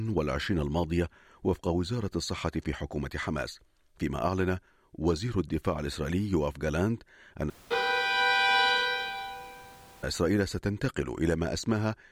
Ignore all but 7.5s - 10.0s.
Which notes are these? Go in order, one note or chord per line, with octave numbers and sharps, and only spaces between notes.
B4 G5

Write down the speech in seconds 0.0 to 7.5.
والعشرين الماضية وفق وزارة الصحة في حكومة حماس. فيما أعلن وزير الدفاع الإسرائيلي يوآف جالاند أن